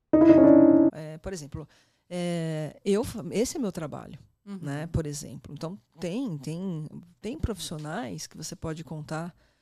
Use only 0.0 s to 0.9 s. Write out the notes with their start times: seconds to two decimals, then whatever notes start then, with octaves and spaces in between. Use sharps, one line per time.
0.13 D#4
0.21 E4
0.29 D#4
0.38 C#4
0.44 D4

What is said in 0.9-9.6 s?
É, por exemplo, é, eu, esse é meu trabalho uhum. né? Por exemplo. Então tem tem tem profissionais que você pode contar